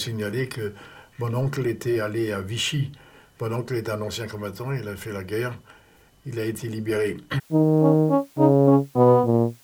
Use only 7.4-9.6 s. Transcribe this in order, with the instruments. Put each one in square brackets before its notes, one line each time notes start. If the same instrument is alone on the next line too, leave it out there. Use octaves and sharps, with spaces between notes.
[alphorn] D#3 [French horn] D#4
[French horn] C#4
C#4
[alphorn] C#3 [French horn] D#4
[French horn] C#4
[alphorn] B2 [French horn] B3
[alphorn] A#2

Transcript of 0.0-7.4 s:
signalé que mon oncle était allé à Vichy. Mon oncle est un ancien combattant, il a fait la guerre. Il a été libéré